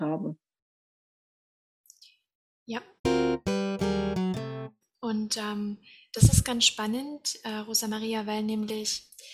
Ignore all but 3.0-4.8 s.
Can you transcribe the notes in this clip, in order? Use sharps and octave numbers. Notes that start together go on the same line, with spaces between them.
D2 C4 F4 F#4 A#4
G3 B4
D#2 F#3 G3 G#4 A#4
F#3
C3 A3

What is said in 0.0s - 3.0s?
habe. Ja,